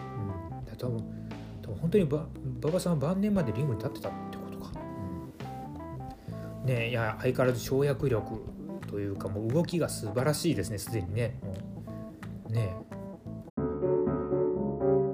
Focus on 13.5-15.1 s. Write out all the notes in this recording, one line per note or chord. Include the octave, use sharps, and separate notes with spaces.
D2
D3 F#3
D2
D3 F#3
C#2
C#3 G3 C#4 G4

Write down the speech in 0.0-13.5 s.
うん、多分多分本当に馬場さんは晩年までリングに立ってたってことか。うん、ねいや相変わらず跳躍力というかもう動きが素晴らしいですねすでにね。もうね